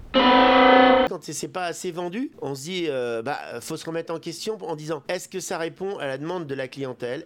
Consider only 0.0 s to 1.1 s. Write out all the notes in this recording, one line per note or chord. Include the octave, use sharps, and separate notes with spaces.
C4 B4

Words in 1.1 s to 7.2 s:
Quand c'est pas assez vendu, on se dit, euh, bah, faut se remettre en question en disant, est-ce que ça répond à la demande de la clientèle?